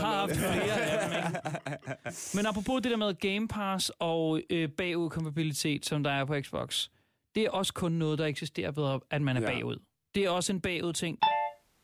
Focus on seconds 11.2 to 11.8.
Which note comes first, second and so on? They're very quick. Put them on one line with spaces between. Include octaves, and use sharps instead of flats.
A5 D5 F5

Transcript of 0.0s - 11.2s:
har haft flere af dem, ikke? Men apropos det der med Game Pass og øh, bagudkompatibilitet, som der er på Xbox, det er også kun noget, der eksisterer ved, at man er Ja. bagud. Det er også en bagud ting.